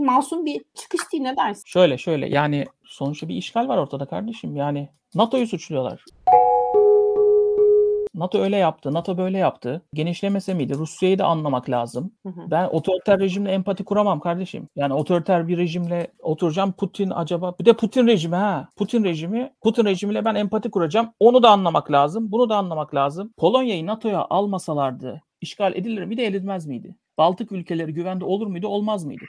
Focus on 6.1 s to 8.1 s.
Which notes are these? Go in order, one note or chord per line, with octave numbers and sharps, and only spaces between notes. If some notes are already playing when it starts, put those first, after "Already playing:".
F#5
B4 G#5
G#4
G#4
G#4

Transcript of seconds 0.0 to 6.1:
Masum bir çıkış değil ne dersin? Şöyle şöyle yani sonuçta bir işgal var ortada kardeşim. Yani NATO'yu suçluyorlar.